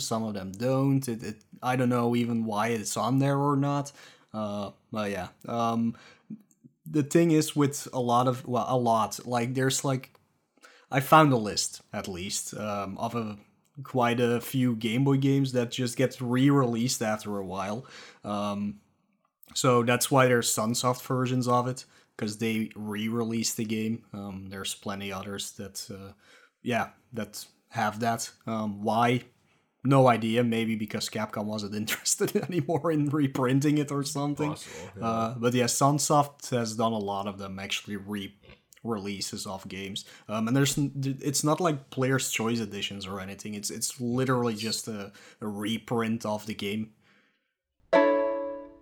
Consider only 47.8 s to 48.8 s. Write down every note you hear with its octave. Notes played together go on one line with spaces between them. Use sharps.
D4 E4 A4 C#5 E5